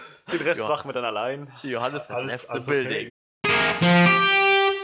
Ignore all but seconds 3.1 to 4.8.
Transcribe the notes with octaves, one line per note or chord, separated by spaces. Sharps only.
A#3 G#4
F3
G4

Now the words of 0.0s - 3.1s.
Den Rest machen wir dann allein. Johannes hat Alles, left the alles building.